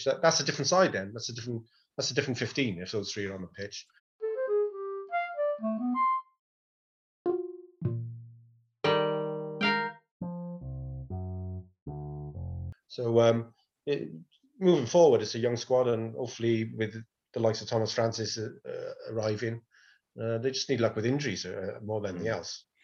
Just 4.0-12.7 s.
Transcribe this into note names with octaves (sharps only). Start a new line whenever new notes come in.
A4
C5
G#4
G4
F5
D5
A3
B3
C6
F4 F#4
A#2 E3
D#3 G3 G4 A4 D7
G#3 A#4 F5 G5
F3
C2
F#2
D2
F1